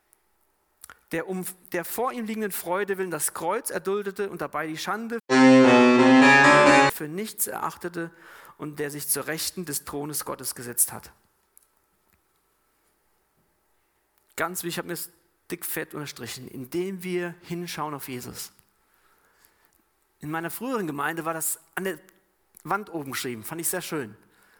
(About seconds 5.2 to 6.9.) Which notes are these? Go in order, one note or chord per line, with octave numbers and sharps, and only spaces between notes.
C3
B2
C3
C#3
D2 D3
C#3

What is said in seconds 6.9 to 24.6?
für nichts erachtete und der sich zur Rechten des Thrones Gottes gesetzt hat. Ganz wichtig, ich habe mir das dick fett unterstrichen, indem wir hinschauen auf Jesus. In meiner früheren Gemeinde war das an der Wand oben geschrieben, fand ich sehr schön.